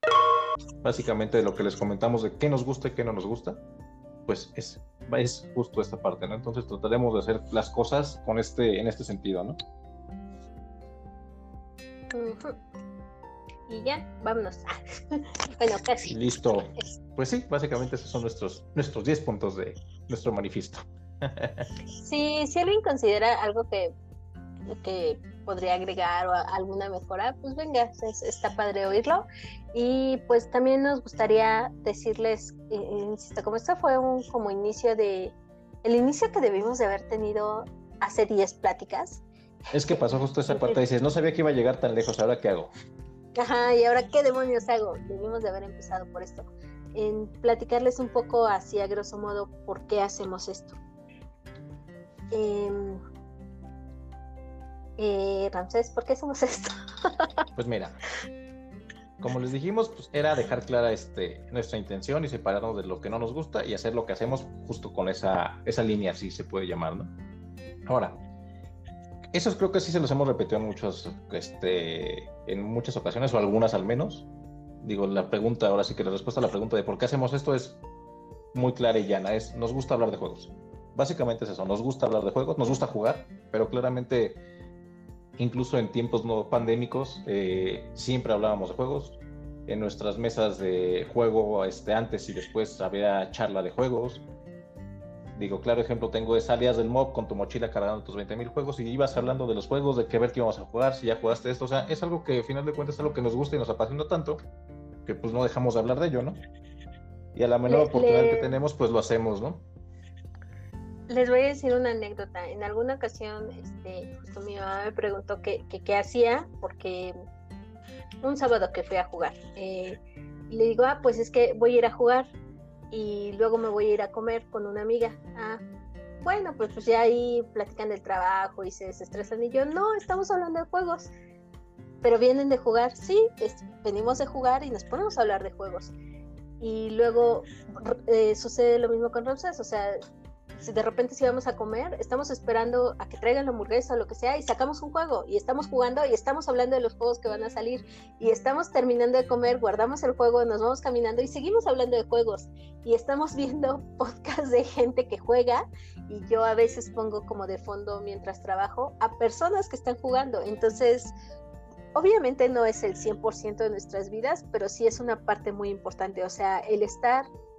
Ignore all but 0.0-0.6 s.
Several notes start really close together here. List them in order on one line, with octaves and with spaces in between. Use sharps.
D#5 A#4 C#6 C6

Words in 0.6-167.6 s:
básicamente de lo que les comentamos de qué nos gusta y qué no nos gusta, pues es, es justo esta parte, ¿no? Entonces trataremos de hacer las cosas con este, en este sentido, ¿no? Y ya, vámonos. bueno, casi. Listo. Pues sí, básicamente esos son nuestros, nuestros 10 puntos de nuestro manifiesto. sí, si alguien considera algo que que podría agregar o alguna mejora, pues venga, está padre oírlo. Y pues también nos gustaría decirles, insisto, como esto fue un como inicio de, el inicio que debimos de haber tenido hace 10 pláticas. Es que pasó justo esa parte, dices, no sabía que iba a llegar tan lejos, ¿ahora qué hago? Ajá, y ahora qué demonios hago. Debimos de haber empezado por esto. En platicarles un poco así a grosso modo por qué hacemos esto. Eh, eh, Ramsés, ¿por qué hacemos esto? pues mira, como les dijimos, pues era dejar clara este, nuestra intención y separarnos de lo que no nos gusta y hacer lo que hacemos justo con esa, línea, así se puede llamar, ¿no? Ahora, eso creo que sí se los hemos repetido en, muchos, este, en muchas ocasiones, o algunas al menos. Digo, la pregunta, ahora sí que la respuesta a la pregunta de por qué hacemos esto es muy clara y llana, es nos gusta hablar de juegos. Básicamente es eso, nos gusta hablar de juegos, nos gusta jugar, pero claramente incluso en tiempos no pandémicos, eh, siempre hablábamos de juegos. En nuestras mesas de juego, este, antes y después había charla de juegos. Digo, claro ejemplo tengo es alias del mob con tu mochila cargando tus 20.000 juegos y ibas hablando de los juegos, de qué ver qué íbamos a jugar, si ya jugaste esto. O sea, es algo que al final de cuentas es algo que nos gusta y nos apasiona tanto que pues no dejamos de hablar de ello, ¿no? Y a la menor oportunidad que tenemos, pues lo hacemos, ¿no? Les voy a decir una anécdota. En alguna ocasión, este, justo mi mamá me preguntó qué, qué, hacía, porque un sábado que fui a jugar, eh, le digo, ah, pues es que voy a ir a jugar y luego me voy a ir a comer con una amiga. Ah, bueno, pues, pues ya ahí platican del trabajo y se desestresan. Y yo, no, estamos hablando de juegos. Pero vienen de jugar, sí, venimos de jugar y nos ponemos a hablar de juegos. Y luego eh, sucede lo mismo con Ramses, o sea, si de repente si vamos a comer, estamos esperando a que traigan la hamburguesa o lo que sea y sacamos un juego y estamos jugando y estamos hablando de los juegos que van a salir y estamos terminando de comer, guardamos el juego, nos vamos caminando y seguimos hablando de juegos y estamos viendo podcasts de gente que juega y yo a veces pongo como de fondo mientras trabajo a personas que están jugando. Entonces, obviamente no es el 100% de nuestras vidas, pero sí es una parte muy importante. O sea, el estar